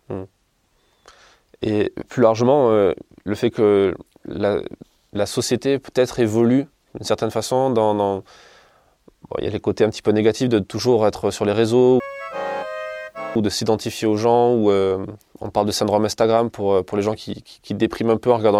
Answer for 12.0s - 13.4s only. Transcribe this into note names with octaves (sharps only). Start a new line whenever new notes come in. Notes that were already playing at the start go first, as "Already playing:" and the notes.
Already playing: C#5
E5
G#2 D#3 F#3 C#4 C5 D#5
D#3 A3 C4 C#5 E5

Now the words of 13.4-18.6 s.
ou de s'identifier aux gens. Ou euh, on parle de syndrome Instagram pour, euh, les gens qui, dépriment un peu en regardant